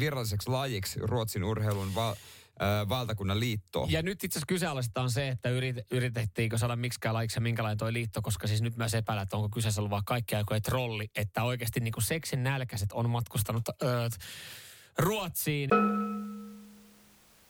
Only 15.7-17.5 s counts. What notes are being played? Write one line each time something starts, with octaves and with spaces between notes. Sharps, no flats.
G#3 A#4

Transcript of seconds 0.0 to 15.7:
viralliseksi lajiksi Ruotsin urheilun val, ö, valtakunnan liittoon. Ja nyt itse asiassa kyseenalaistetaan se, että yrit, yritettiinkö saada miksikään lajiksi ja minkälainen toi liitto, koska siis nyt myös epäillä, että onko kyseessä ollut vaan kaikki aikojen trolli, että oikeasti niin kuin seksin nälkäiset on matkustanut öö, Ruotsiin